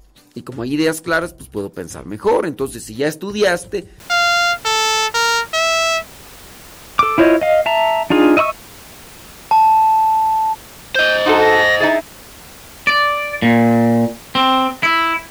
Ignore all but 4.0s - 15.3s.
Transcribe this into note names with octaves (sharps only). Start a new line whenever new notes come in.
F5
A4
A#4
E5
A4 D6
E4 F4 C5 C#5 D#5
D#5 F5
E5 A5 A#5
D4 D#4 F4 G#4
D#5 E5 B5 C#6 E6
A5
C5 D#5 G6
D#4 F#4 A4 C6
A#6
D#4 E4 G#4 A6
D5
A#2
C4
E4